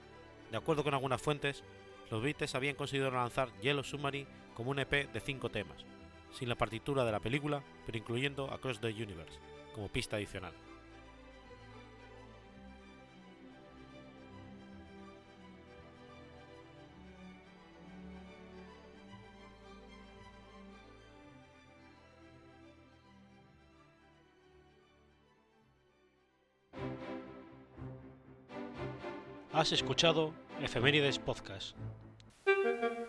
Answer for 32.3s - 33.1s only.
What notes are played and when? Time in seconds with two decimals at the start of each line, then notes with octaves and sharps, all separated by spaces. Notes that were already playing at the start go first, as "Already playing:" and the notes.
32.47 G4
32.65 A#3
32.82 A#3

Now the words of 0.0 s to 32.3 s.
De acuerdo con algunas fuentes, los Beatles habían conseguido lanzar Yellow Submarine como un EP de 5 temas, sin la partitura de la película, pero incluyendo Across the Universe, como pista adicional. Has escuchado Efemérides Podcast.